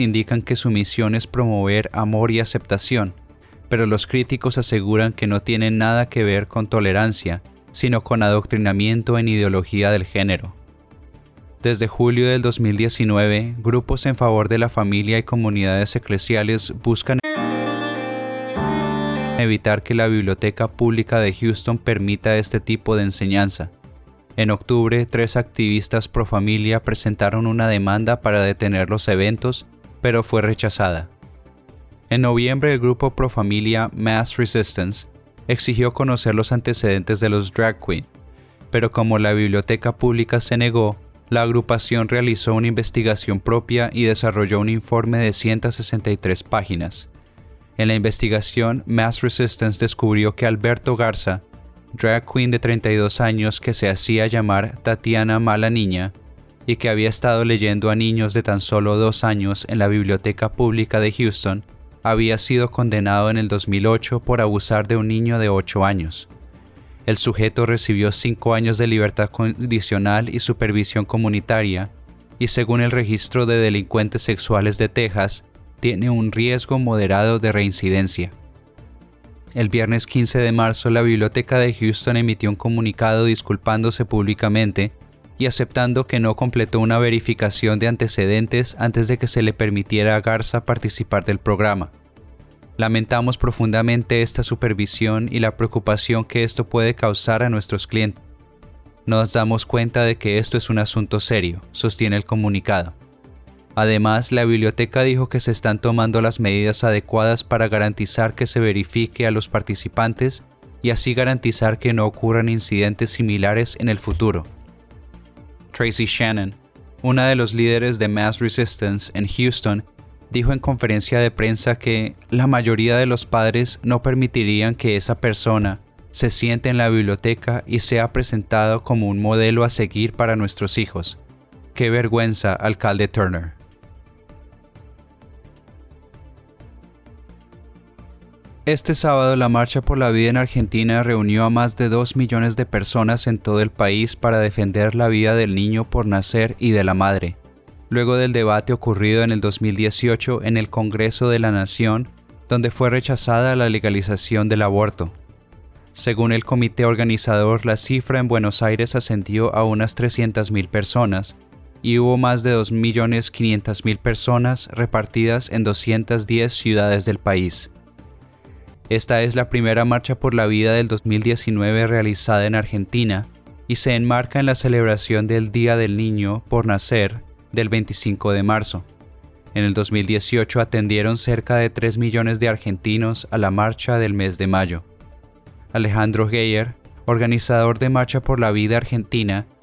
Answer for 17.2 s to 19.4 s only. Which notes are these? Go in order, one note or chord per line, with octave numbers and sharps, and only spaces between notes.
D#4
A#2 G3 A#3 D4 D#4
C4
D4
D4
C4
D2 D3 G3 D4
D#4
D4
C4